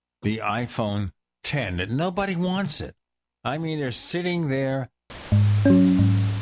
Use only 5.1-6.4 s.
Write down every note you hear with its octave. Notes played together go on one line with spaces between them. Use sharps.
G#2
F#3 C#4
G#2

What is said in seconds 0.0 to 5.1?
the iPhone 10, that nobody wants it. I mean, they're sitting there